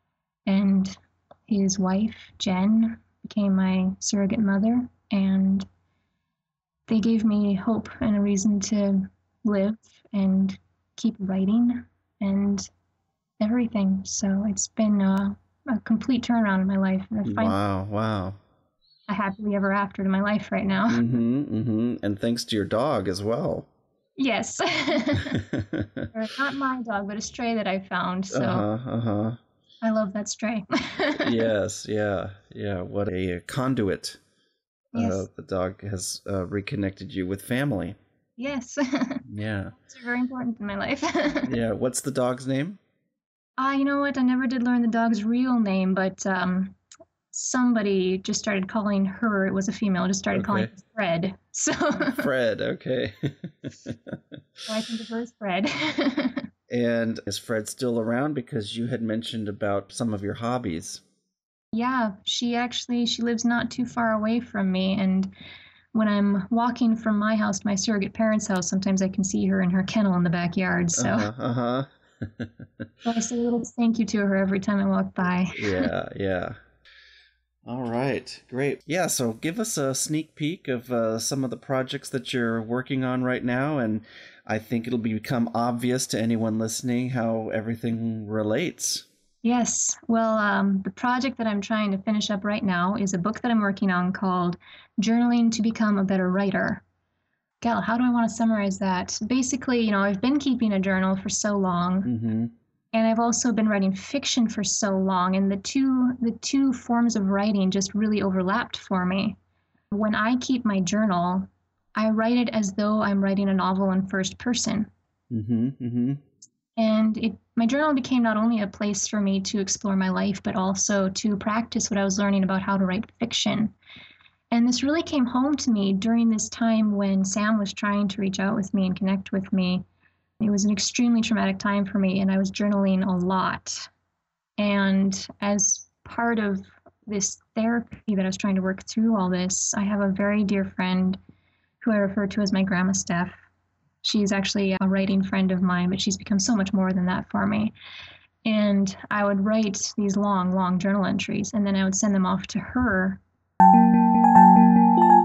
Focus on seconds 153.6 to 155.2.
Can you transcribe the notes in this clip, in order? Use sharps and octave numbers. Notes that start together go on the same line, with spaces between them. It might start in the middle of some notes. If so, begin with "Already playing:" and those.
Already playing: F#3 G5 A5
A#3
A#3
A#3
G#5
F#3 G5 A5
A#3
A#3
F4 A5
G#5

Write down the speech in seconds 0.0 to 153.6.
And his wife, Jen, became my surrogate mother, and they gave me hope and a reason to live and keep writing. And everything. So it's been uh, a complete turnaround in my life. Wow, wow. a happily ever after in my life right now. Mm-hmm, mm-hmm. And thanks to your dog as well. Yes. Not my dog, but a stray that I found. So uh-huh, uh-huh. I love that stray. yes, yeah, yeah. What a conduit. Yes. Uh, the dog has uh, reconnected you with family. yes. Yeah, It's very important in my life. yeah. What's the dog's name? Ah, you know what? I never did learn the dog's real name, but um, somebody just started calling her. It was a female. Just started calling Okay. her Fred. So, Fred. Okay. so I think of her as Fred. And is Fred still around? Because you had mentioned about some of your hobbies. yeah, she actually she lives not too far away from me, and when I'm walking from my house to my surrogate parents' house, sometimes I can see her in her kennel in the backyard. So, Uh-huh, uh-huh. so I say a little thank you to her every time I walk by. yeah, yeah. All right, great. Yeah, so give us a sneak peek of uh, some of the projects that you're working on right now, and I think it'll become obvious to anyone listening how everything relates. Yes. Well, um, the project that I'm trying to finish up right now is a book that I'm working on called Journaling to Become a Better Writer. Gal, how do I want to summarize that? Basically, you know, I've been keeping a journal for so long, Mm-hmm. And I've also been writing fiction for so long, and the two the two forms of writing just really overlapped for me. When I keep my journal, I write it as though I'm writing a novel in first person. Mm-hmm. Mm-hmm. And it, my journal became not only a place for me to explore my life, but also to practice what I was learning about how to write fiction. And this really came home to me during this time when Sam was trying to reach out with me and connect with me. It was an extremely traumatic time for me, and I was journaling a lot. And as part of this therapy that I was trying to work through all this, I have a very dear friend who I refer to as my grandma Steph. She's actually a writing friend of mine, but she's become so much more than that for me. And I would write these long, long journal entries, and then I would send them off to her